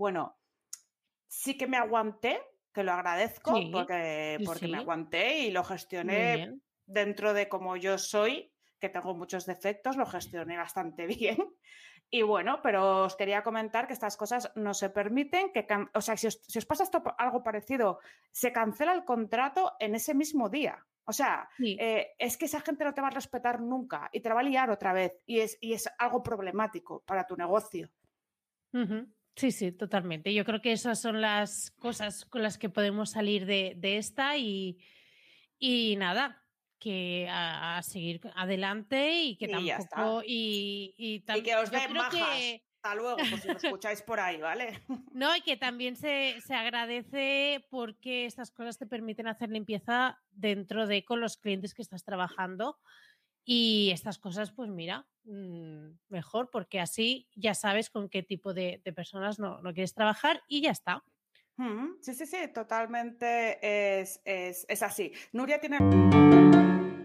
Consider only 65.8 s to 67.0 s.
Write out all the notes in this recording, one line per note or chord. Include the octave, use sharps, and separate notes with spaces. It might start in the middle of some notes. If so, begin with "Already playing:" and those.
Already playing: G2
F#3
D3
F#3 F4
F4